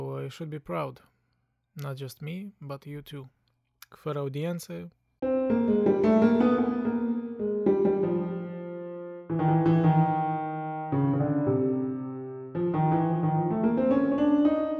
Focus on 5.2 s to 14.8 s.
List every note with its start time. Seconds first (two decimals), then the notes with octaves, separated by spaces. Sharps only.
5.22 C4
5.50 A#3
5.68 G#3
5.86 G3
6.03 A3
6.22 A#3
6.40 B3
6.58 B3
6.85 A#3
7.39 G#3
7.66 G3
7.85 G3
8.03 F3
9.30 E3
9.39 D#3
9.48 E3
9.66 E3
9.84 D#3
10.92 C#3
11.13 C#3
11.20 D3
11.46 C3
12.55 F3
12.74 D#3
12.91 E3
13.10 F3
13.23 D#3
13.37 F3
13.50 A3
13.64 A#3
13.77 C4
13.91 C#4
14.12 C#4
14.18 D4
14.45 D#4